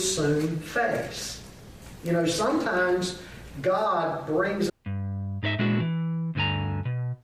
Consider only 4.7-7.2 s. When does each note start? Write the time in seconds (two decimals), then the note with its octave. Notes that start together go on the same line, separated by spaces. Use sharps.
4.86 G2
5.43 G#2 D#4 B4 E5
5.59 A#2 G#3 D4 E4 F#4
5.80 E3
6.35 D2 G2 D3 G#5 A#5
6.85 B2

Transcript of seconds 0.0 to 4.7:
soon face. You know, sometimes God brings